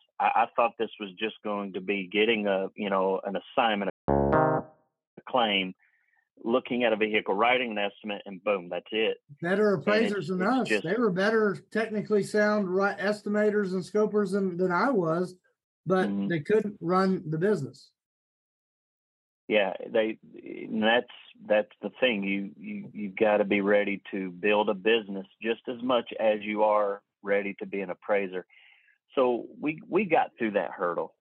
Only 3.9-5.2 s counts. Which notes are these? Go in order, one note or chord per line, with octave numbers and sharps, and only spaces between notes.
C#2
C3 D#3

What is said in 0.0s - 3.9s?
I, I thought this was just going to be getting a, you know, an assignment,